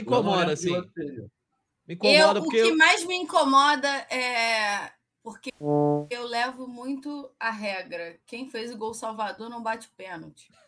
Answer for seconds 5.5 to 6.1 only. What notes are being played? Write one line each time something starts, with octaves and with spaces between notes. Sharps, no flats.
D3